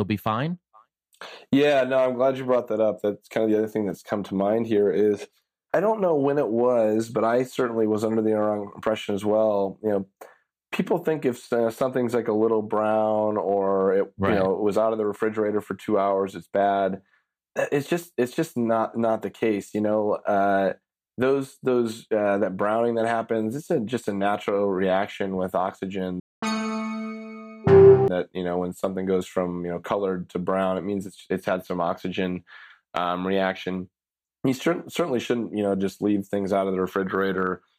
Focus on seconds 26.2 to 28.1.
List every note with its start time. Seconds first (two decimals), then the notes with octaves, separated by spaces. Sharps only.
26.42 A3 D#6 C#7
27.67 G2 C3 E3 G4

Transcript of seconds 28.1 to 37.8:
That you know when something goes from you know colored to brown, it means it's it's had some oxygen um, reaction. You cer- certainly shouldn't, you know, just leave things out of the refrigerator